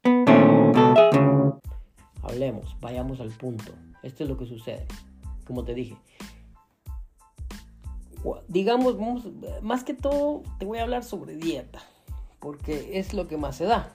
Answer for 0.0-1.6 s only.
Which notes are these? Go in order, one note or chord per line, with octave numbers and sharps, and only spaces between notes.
B3
A#2 D3 D#3 A3 C4 C#4
C#2 B2 A4
G#4 E5
D2 C#3